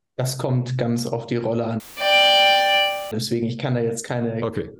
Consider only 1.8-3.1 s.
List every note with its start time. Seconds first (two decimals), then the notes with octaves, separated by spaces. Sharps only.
1.99 D5 G5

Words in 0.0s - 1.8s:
Das kommt ganz auf die Rolle an.